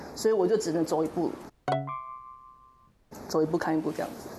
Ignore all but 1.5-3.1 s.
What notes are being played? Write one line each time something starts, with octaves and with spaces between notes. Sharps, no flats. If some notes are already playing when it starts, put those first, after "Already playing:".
C#3 E5 F#5
C6 D6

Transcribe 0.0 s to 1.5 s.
所以我就只能走一步，